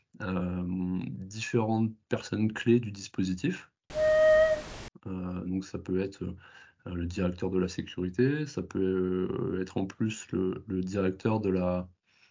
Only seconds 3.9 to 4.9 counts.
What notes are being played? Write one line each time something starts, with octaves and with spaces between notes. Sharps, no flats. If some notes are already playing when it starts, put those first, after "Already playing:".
D#5